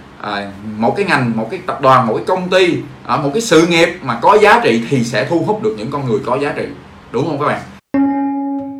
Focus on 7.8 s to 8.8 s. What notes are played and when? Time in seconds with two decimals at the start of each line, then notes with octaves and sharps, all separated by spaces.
7.94 C#4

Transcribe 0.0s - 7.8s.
à, một cái ngành một cái tập đoàn một cái công ty à, một cái sự nghiệp mà có giá trị thì sẽ thu hút được những con người có giá trị. Đúng không các bạn?